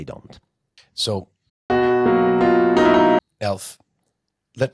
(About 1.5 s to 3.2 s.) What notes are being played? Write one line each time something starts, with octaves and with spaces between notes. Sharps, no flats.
B2 F#4
F#3 A#3
B2 F4
F#3 A#3 D#4
E4
D#4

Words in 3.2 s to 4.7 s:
Alf, let